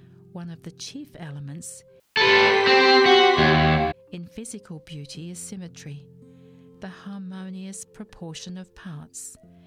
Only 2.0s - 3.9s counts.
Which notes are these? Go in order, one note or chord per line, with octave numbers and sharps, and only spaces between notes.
G4 A4 B4 C6 B6
C4
F#4
D#2